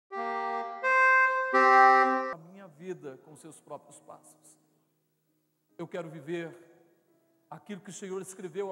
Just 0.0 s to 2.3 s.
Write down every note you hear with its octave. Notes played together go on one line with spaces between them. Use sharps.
A#3 G4
C5
C4 G4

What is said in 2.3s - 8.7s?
a minha vida com seus próprios passos. Eu quero viver aquilo que o Senhor escreveu